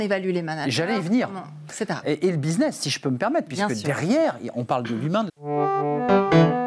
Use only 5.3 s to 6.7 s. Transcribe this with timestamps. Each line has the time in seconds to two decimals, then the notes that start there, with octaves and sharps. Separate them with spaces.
5.39 D3
5.56 G4
5.73 D3
5.91 B3
6.08 G3 G4
6.26 D3
6.32 E3
6.43 B3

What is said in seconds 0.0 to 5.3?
évalue les managers. J'allais y venir. Et, le business, si je peux me permettre, puisque derrière, on parle de l'humain, de